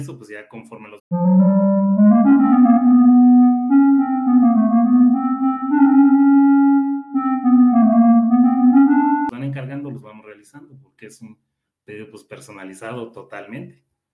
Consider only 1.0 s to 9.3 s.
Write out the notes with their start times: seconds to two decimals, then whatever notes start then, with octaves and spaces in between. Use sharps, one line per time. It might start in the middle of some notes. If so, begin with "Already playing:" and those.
1.11 F3
1.25 F#3
1.39 G3
1.96 G#3
2.10 A#3
2.25 C#4
2.39 C4
2.52 B3
2.65 A#3
2.77 B3
3.69 C#4
3.98 C4
4.26 B3
4.41 A#3
4.55 A3
4.69 A#3
4.84 B3
5.13 C4
5.42 C4
5.71 D4
5.78 C#4
5.86 C4
5.93 C#4
7.14 C4
7.43 B3
7.72 A#3
7.82 A3
7.93 A#3
8.29 B3
8.44 C4
8.58 B3
8.73 C#4
8.87 D4